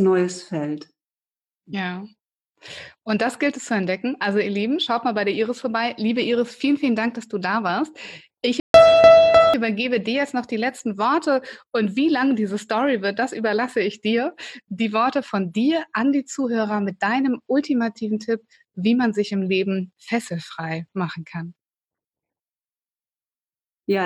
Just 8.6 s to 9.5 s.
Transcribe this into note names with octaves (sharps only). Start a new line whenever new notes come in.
E5
E5
E5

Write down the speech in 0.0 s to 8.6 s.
neues Feld. Ja. Und das gilt es zu entdecken. Also ihr Lieben, schaut mal bei der Iris vorbei. Liebe Iris, vielen, vielen Dank, dass du da warst. Ich